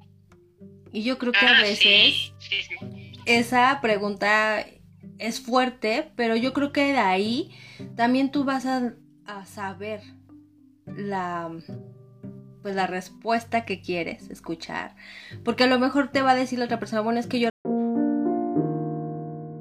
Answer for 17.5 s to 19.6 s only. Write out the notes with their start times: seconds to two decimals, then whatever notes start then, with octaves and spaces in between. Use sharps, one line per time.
17.65 A#3
17.95 D4
18.25 F4
18.56 D#3